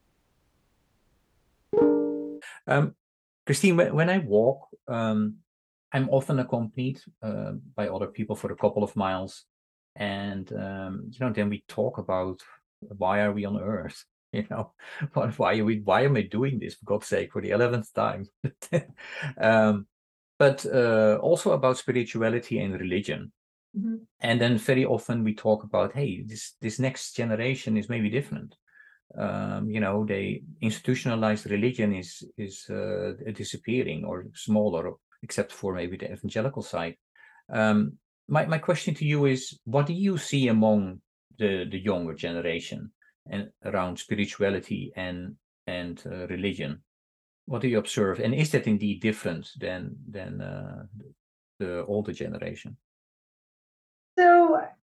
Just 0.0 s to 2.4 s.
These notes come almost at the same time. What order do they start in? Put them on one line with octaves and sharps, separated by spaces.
G#4 A#4 D4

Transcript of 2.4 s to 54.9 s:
um, christine when, when i walk um, I'm often accompanied uh, by other people for a couple of miles, and um, you know, then we talk about why are we on Earth? You know, why are we? Why am I doing this? For God's sake, for the eleventh time. um, but uh, also about spirituality and religion. Mm-hmm. And then very often we talk about, hey, this this next generation is maybe different. Um, you know, they institutionalized religion is is uh, disappearing or smaller except for maybe the evangelical side. Um, my, my question to you is what do you see among the, the younger generation and around spirituality and and uh, religion? What do you observe, and is that indeed different than than uh, the older generation? So,